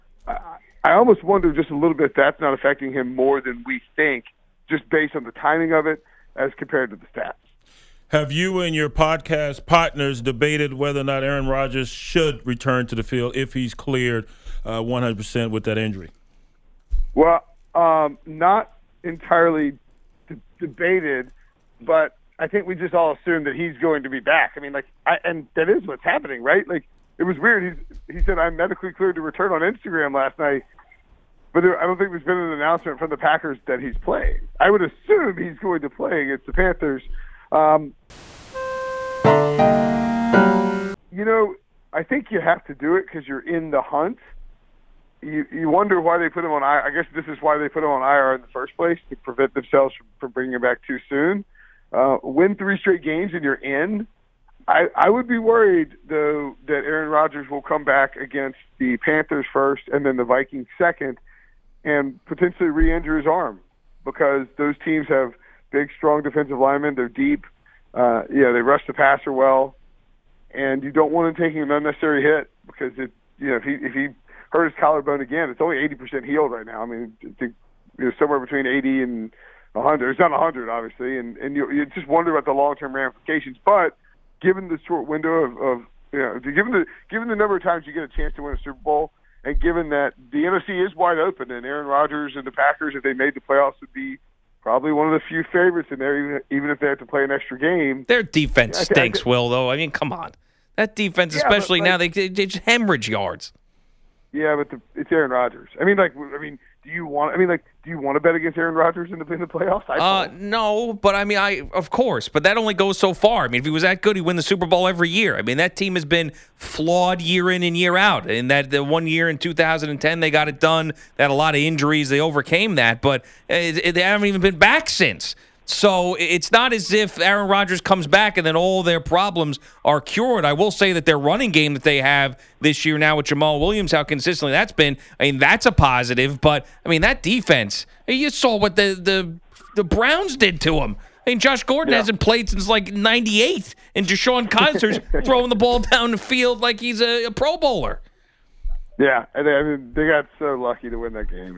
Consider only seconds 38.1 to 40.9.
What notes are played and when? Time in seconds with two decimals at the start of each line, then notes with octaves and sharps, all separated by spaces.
38.55 C5
39.24 D3 A4 D5 E5 A#5 C6
39.59 C2 A#3 D#5 G5
40.33 F#3 G3 F6 F#6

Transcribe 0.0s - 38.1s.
I, I almost wonder just a little bit if that's not affecting him more than we think, just based on the timing of it as compared to the stats. Have you and your podcast partners debated whether or not Aaron Rodgers should return to the field if he's cleared uh, 100% with that injury? Well, um, not entirely d- debated, but I think we just all assume that he's going to be back. I mean, like, I, and that is what's happening, right? Like, it was weird. He's, he said, "I'm medically cleared to return" on Instagram last night, but there, I don't think there's been an announcement from the Packers that he's playing. I would assume he's going to play against the Panthers. Um,